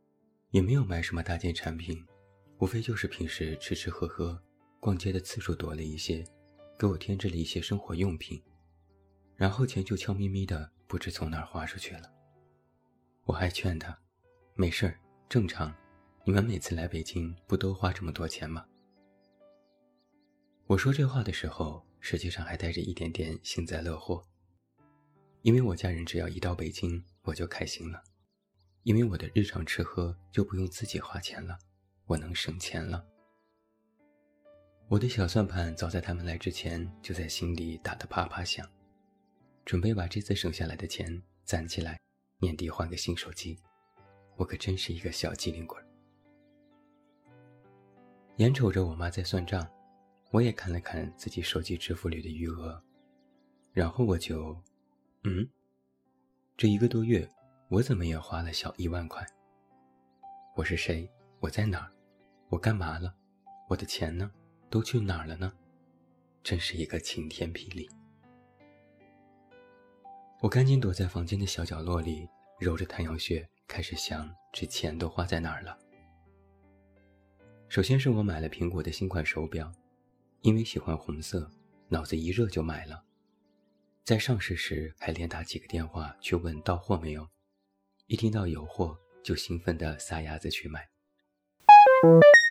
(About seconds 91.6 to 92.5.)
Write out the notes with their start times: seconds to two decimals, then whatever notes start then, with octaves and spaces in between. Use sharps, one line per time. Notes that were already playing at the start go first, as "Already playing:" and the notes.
91.69 G#5
91.86 C5
92.03 E3
92.22 D5
92.34 A#6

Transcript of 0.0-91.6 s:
也没有买什么大件产品，无非就是平时吃吃喝喝，逛街的次数多了一些，给我添置了一些生活用品，然后钱就悄咪咪的不知从哪儿花出去了。我还劝他，没事儿，正常。你们每次来北京不都花这么多钱吗？我说这话的时候，实际上还带着一点点幸灾乐祸，因为我家人只要一到北京，我就开心了，因为我的日常吃喝就不用自己花钱了，我能省钱了。我的小算盘早在他们来之前就在心里打得啪啪响，准备把这次省下来的钱攒起来。年底换个新手机，我可真是一个小机灵鬼。眼瞅着我妈在算账，我也看了看自己手机支付里的余额，然后我就，嗯，这一个多月我怎么也花了小一万块。我是谁？我在哪儿？我干嘛了？我的钱呢？都去哪儿了呢？真是一个晴天霹雳。我赶紧躲在房间的小角落里，揉着太阳穴，开始想这钱都花在哪儿了。首先是我买了苹果的新款手表，因为喜欢红色，脑子一热就买了。在上市时还连打几个电话去问到货没有，一听到有货就兴奋地撒丫子去买。